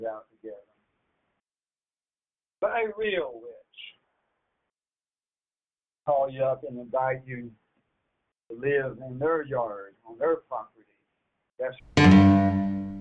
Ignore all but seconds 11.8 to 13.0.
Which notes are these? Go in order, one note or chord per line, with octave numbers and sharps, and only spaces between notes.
D3
F#2
G2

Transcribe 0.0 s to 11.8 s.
out to get them. But a real witch call you up and invite you to live in their yard, on their property. That's